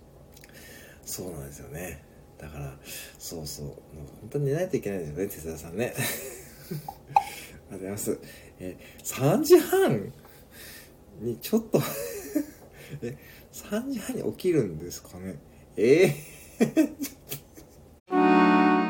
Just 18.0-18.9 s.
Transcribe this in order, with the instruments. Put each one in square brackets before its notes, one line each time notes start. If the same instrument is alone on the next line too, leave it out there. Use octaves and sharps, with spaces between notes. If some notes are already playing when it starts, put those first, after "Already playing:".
[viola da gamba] F#3 A3 D#4 [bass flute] D4 [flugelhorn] F#4